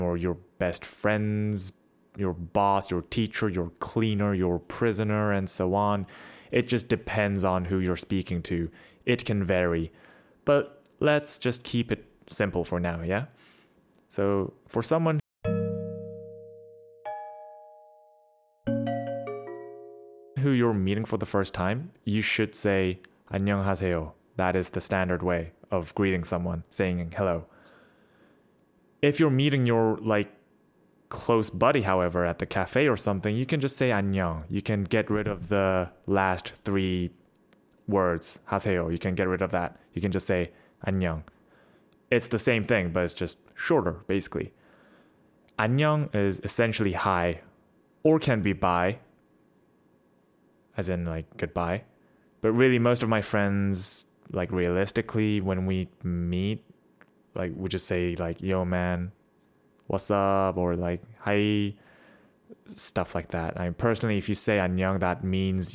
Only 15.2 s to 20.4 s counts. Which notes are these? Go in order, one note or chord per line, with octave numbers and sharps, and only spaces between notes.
G#2 F3 G#3 A#4 D#5
D#5 G#5
A#2 A#3 C#4 C#5
C#5 F5
C#5
G#4
F4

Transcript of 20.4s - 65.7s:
who you're meeting for the first time, you should say 안녕하세요. That is the standard way of greeting someone, saying hello. If you're meeting your like close buddy, however, at the cafe or something, you can just say 안녕. You can get rid of the last three words, 하세요. You can get rid of that. You can just say 안녕. It's the same thing, but it's just shorter, basically. 안녕 is essentially hi, or can be bye, as in like goodbye. But really, most of my friends, like realistically, when we meet, like we just say like yo man, what's up, or like hi, stuff like that. I mean, personally, if you say 안녕, that means